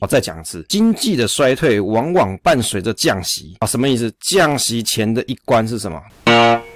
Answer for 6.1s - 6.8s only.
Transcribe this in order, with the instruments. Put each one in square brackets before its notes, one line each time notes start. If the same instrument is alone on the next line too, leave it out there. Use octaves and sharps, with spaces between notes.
[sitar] A#2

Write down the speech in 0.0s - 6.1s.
我再讲一次，经济的衰退往往伴随着降息啊，什么意思？降息前的一关是什么？